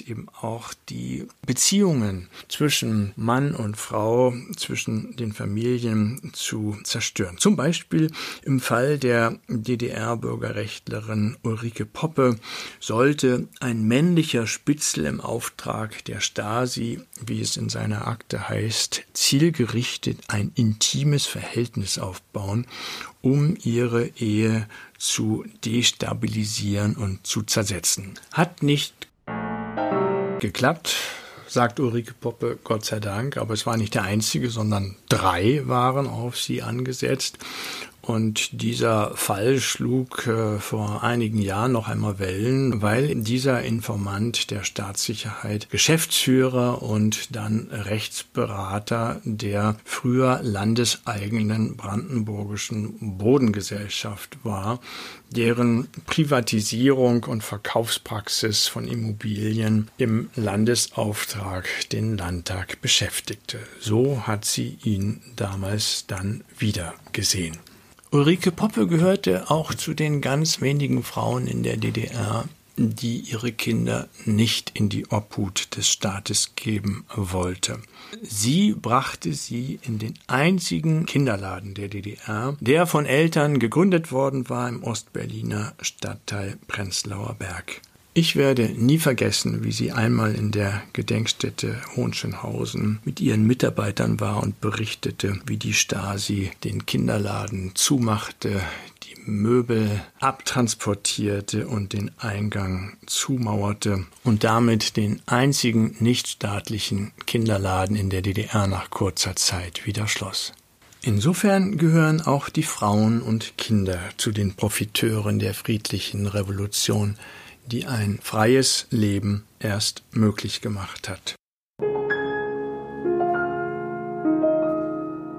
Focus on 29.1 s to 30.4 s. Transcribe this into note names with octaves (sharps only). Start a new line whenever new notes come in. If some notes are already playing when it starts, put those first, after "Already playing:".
A#1 A3 G#5
D#4 C5 E5 G5 A5 F6
A2 C3 F#3 G3 C#6 E6